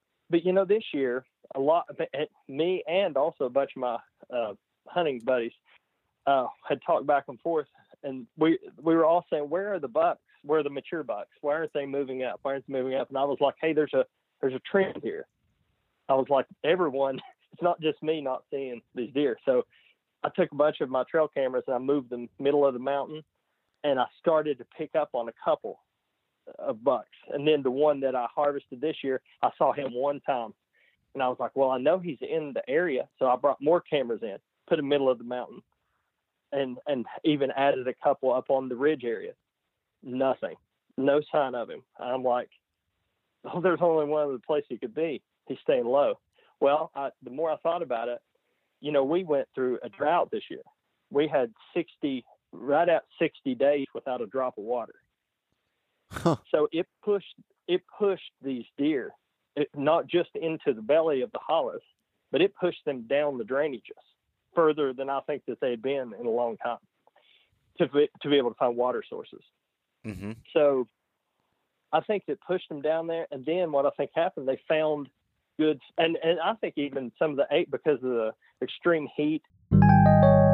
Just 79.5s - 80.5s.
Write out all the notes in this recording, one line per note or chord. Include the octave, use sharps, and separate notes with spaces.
G#1 G#2 D#3 G3
G#5
G5
D#5
C#5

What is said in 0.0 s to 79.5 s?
but you know, this year, a lot, me and also a bunch of my uh, hunting buddies uh, had talked back and forth, and we we were all saying, "Where are the bucks? Where are the mature bucks? Why aren't they moving up? Why aren't they moving up?" And I was like, "Hey, there's a there's a trend here." I was like, "Everyone, it's not just me not seeing these deer." So I took a bunch of my trail cameras and I moved them middle of the mountain, and I started to pick up on a couple of bucks. And then the one that I harvested this year, I saw him one time. And I was like, well, I know he's in the area. So I brought more cameras in, put in the middle of the mountain, and, and even added a couple up on the ridge area. Nothing. No sign of him. I'm like, oh, there's only one other place he could be. He's staying low. Well, I, the more I thought about it, you know, we went through a drought this year. We had 60, right at 60 days without a drop of water. Huh. So it pushed it pushed these deer it, not just into the belly of the hollows, but it pushed them down the drainages further than I think that they had been in a long time to be, to be able to find water sources. Mm-hmm. So I think that pushed them down there, and then what I think happened, they found good, and and I think even some of the eight because of the extreme heat